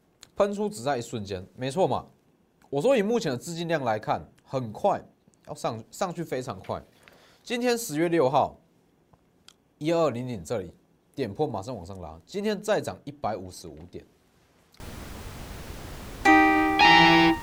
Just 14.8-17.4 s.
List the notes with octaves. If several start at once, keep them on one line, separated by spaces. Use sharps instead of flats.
D#4 G4
E4 G#5 A#5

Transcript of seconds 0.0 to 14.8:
喷出只在一瞬间，没错嘛？我说以目前的资金量来看，很快要上上去，非常快。今天十月六号，一二零零这里点破，马上往上拉。今天再涨一百五十五点，